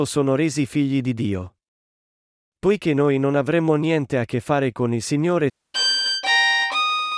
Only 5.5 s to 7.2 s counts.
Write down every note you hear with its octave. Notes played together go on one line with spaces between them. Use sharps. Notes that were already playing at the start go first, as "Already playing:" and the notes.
G6
G5 A#5
D#6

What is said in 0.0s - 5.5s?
sono resi figli di Dio. Poiché noi non avremmo niente a che fare con il Signore